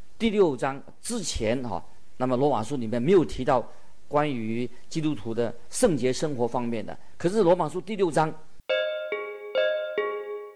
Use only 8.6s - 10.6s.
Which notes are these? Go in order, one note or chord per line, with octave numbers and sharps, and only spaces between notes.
C5 D#5
G#4
C5 D#5
G#4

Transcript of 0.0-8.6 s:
第六章之前哈、那么罗马书里面没有提到关于基督徒的圣洁生活方面的，可是罗马书第六章